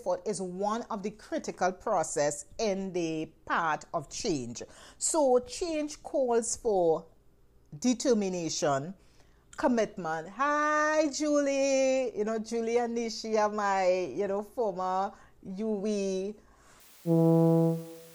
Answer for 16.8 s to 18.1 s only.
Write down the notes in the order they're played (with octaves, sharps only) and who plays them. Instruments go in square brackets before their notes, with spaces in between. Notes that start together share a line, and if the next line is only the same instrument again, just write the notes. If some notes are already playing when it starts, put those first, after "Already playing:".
[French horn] E3